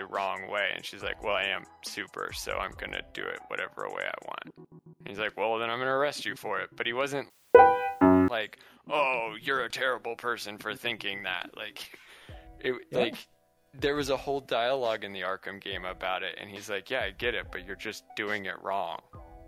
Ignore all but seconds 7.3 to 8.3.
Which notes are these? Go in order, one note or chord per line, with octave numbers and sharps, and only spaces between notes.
B4 G5
F#2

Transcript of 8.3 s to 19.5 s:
like, Oh, you're a terrible person for thinking that. Like, it, Yeah. like, there was a whole dialogue in the Arkham game about it. And he's like, Yeah, I get it, but you're just doing it wrong.